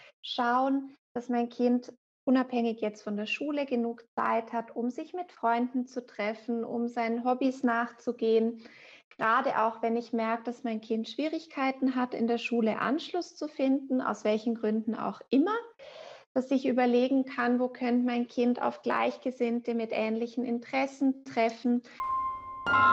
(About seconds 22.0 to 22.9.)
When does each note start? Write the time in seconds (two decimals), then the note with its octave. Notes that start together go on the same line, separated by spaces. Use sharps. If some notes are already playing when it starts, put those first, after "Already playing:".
Already playing: C6
22.67 F6
22.73 C6 E6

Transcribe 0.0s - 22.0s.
schauen, dass mein Kind unabhängig jetzt von der Schule genug Zeit hat, um sich mit Freunden zu treffen, um seinen Hobbys nachzugehen. Gerade auch, wenn ich merke, dass mein Kind Schwierigkeiten hat, in der Schule Anschluss zu finden, aus welchen Gründen auch immer dass ich überlegen kann, wo könnte mein Kind auf Gleichgesinnte mit ähnlichen Interessen treffen,